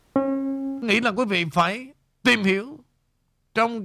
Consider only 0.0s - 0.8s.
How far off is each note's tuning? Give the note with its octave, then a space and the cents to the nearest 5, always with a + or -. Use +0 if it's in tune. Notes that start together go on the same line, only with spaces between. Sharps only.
C#4 -35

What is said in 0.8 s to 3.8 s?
nghĩ là quý vị phải tìm hiểu trong